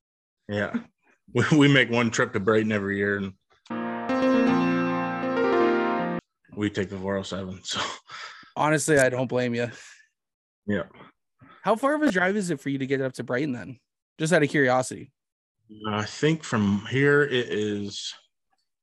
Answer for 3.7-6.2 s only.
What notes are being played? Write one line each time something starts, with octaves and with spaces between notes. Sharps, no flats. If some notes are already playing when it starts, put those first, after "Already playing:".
Already playing: A#2 F3 A#3 D#4
C4
C4
A#3
A#2 F3 C4
C4
A#4
G4
F4
A#3 D#4
F3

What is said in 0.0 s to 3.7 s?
yeah we, we make one trip to brighton every year and